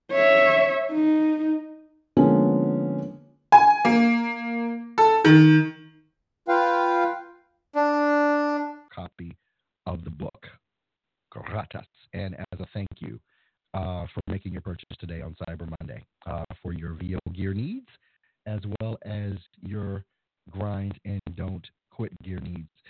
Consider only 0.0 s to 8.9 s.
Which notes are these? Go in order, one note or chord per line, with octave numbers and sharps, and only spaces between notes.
C#5 E5
D#4
D3 F3 G#3 A#3 B3 C#4
G#5
A#3
A4
D#3
F4 B4 F5 G5
D4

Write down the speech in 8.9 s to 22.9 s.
copy of the book. Gratas. And as a thank you uh, for making your purchase today on Cyber Monday uh, for your VO gear needs, as well as your grind and don't quit gear needs.